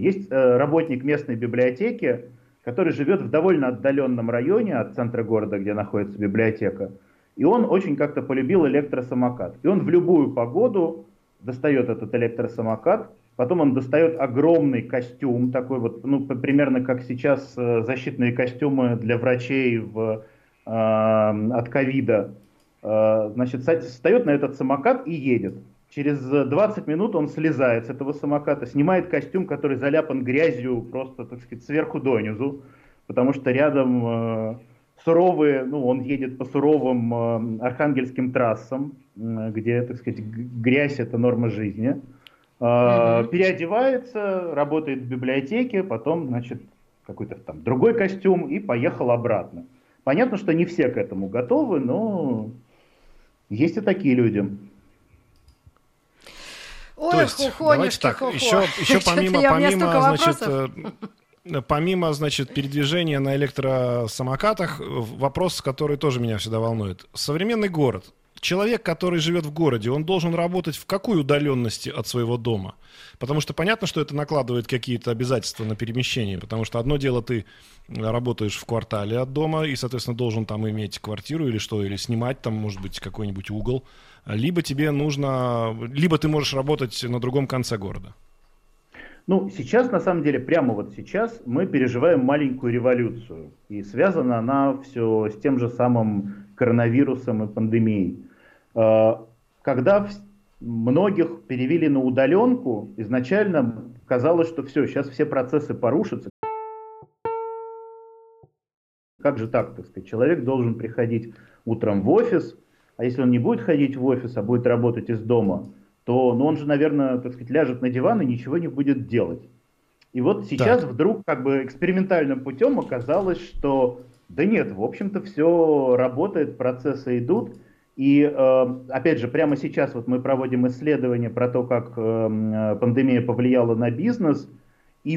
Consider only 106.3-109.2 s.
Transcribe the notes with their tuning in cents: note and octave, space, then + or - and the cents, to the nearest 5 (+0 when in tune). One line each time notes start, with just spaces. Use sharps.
A4 +0
A4 +45